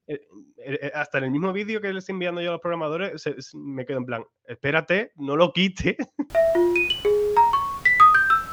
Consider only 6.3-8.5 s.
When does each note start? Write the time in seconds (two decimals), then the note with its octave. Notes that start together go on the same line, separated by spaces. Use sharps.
6.35 E5
6.55 F4
6.76 D#7
6.90 F#7
7.05 G#4
7.37 A#5
7.53 C#6
7.85 B6
8.00 D#6
8.14 G6
8.30 E6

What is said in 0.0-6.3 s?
eh, eh, eh, hasta en el mismo vídeo que les estoy enviando yo a los programadores, se- se- me quedo en plan, espérate, no lo quite,